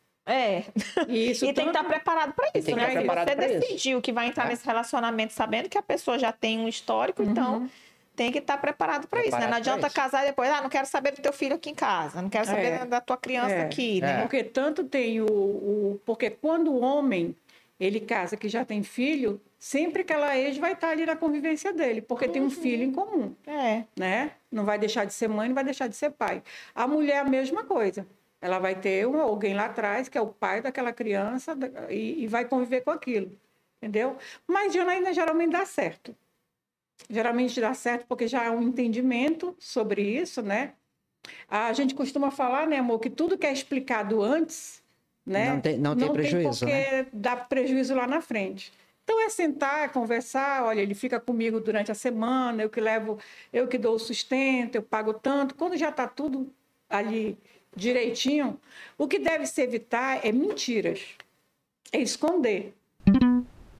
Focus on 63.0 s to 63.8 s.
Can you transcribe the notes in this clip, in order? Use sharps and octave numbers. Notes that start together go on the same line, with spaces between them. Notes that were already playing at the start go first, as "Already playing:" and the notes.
G3
C4
B3